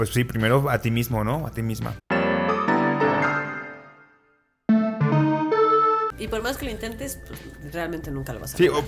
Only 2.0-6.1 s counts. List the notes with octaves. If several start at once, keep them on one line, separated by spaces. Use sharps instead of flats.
F2 G3 A#3 C#5 A6 E7
A4 D6 D#6
D3 G3 B3 E4 A#5 A6
G#1 D2 C3 D4 A4 A#5
D#6 F6 G6 C7
A3
D3
D#4
A4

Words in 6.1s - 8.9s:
Y por más que lo intentes, pues realmente nunca lo vas a Sí, lograr.